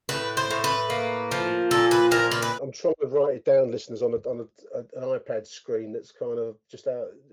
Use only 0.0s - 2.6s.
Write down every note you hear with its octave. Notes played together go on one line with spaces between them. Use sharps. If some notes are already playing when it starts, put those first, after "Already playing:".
A2 B4
C5
A2
B4
A#3
F3
A#2 A4
B4
A#2 A#4
B4
B4